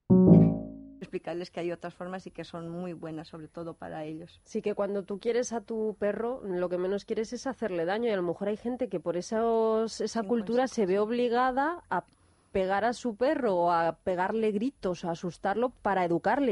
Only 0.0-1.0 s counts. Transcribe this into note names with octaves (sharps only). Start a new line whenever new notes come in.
F#3
A1